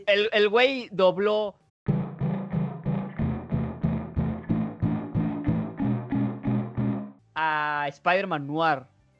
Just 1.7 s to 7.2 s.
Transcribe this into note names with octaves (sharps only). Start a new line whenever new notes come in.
C#3 E3 G3
C#3 E3 G3
C#3 E3 G3
C#3 E3 G3
E2 C3 E3 A3
E2 C3 E3 A3
E2 C3 E3 A3
E2 C3 E3 A3
A2 E3 A3 D4
A2 E3 A3 D4
A2 E3 A3 D4
A2 E3 A3 D4
B2 G#3 C#4
B2 G#3 C#4
B2 G#3 C#4
B2 G#3 C#4